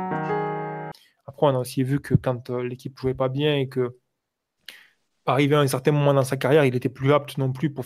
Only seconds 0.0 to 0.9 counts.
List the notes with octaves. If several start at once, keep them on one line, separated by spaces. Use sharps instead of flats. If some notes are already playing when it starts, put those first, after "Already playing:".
Already playing: F#3
D#3
G#4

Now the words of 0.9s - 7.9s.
Après, on a aussi vu que quand euh, l'équipe jouait pas bien et que arrivé à un certain moment dans sa carrière, il était plus apte non plus pour